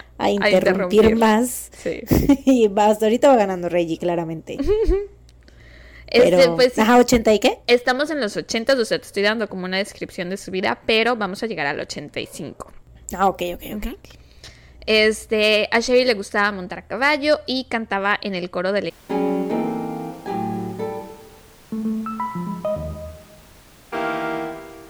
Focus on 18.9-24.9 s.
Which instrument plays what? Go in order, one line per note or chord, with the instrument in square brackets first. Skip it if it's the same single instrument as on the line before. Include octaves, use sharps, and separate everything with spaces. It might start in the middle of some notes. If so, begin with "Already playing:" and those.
[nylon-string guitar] F#3 G3 C#4 G#4 G#5
E3 A#3 C4 D#4 A4
A2 F#3 G4 G#5
G3 A4
[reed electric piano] A3
A3
E6
B5
F3
G#3
D#5
D#2
[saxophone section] D#3 E3 A#3 B3 E4 G4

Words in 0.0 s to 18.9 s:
a interrumpir, interrumpir. más. Sí. y va, hasta ahorita va ganando Reggie, claramente. Este, Pero, pues, ajá, 80 y qué? estamos en los 80, o sea, te estoy dando como una descripción de su vida, pero vamos a llegar al 85. Ah, ok, ok, ok. Este, a Sherry le gustaba montar a caballo y cantaba en el coro de la